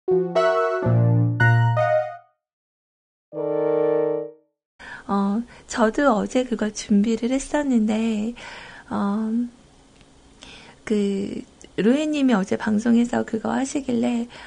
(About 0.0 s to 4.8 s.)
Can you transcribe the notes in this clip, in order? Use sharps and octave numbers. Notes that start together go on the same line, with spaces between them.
F3 F#4
F#4 A#4 E5 C#6 E6 F#6
A#2 F3 D4
A#2 F5 A#5 F#6
D#5 F5 F#5
D#3 A4 A#4 D5